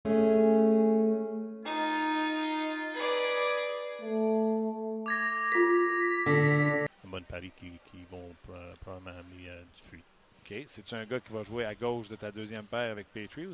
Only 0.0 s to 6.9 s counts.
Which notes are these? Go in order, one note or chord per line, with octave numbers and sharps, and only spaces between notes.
A3 C#4 G#4
D#4 F4
G#4 B4 D5
A3
D6 G#6 A#6
F4 A4 B6
D3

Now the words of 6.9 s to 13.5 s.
un bon pari qui, qui vont euh, probablement amener euh, du fruit. OK. C'est-tu un gars qui va jouer à gauche de ta deuxième paire avec Petrie ou